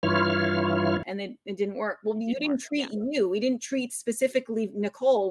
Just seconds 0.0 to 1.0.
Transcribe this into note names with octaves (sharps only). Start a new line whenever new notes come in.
G2 E3 E4 F4 C#5 F6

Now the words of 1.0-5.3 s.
and it, it didn't work. Well you didn't treat yeah. you. We didn't treat specifically nicole.